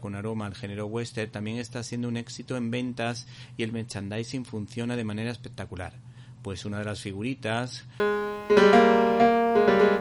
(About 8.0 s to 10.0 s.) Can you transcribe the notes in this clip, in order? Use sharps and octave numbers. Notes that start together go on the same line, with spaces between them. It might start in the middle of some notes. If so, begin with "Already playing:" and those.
Already playing: G#3
G#3
G3
G#3
A#3
A#3
G#3
G3
G#3